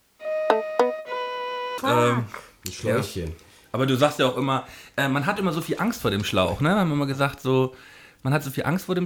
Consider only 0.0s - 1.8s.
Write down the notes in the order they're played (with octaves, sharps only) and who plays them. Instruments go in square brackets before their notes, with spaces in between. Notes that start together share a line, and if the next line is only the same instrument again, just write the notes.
[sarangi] D#5
[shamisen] A3
B3
[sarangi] B4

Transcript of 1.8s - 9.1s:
ähm, Ein Schläuchchen. aber du sagst ja auch immer, äh, man hat immer so viel Angst vor dem Schlauch, ne? Wir haben immer gesagt, so, man hat so viel Angst vor dem